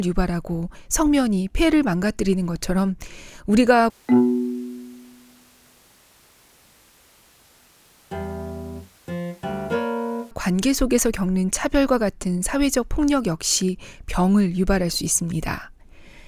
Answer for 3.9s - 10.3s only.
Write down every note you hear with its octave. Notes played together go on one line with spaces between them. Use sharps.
B3 F#4
E2 G3
F3
D2 G3
A#3 A#4 B4 C#5 D5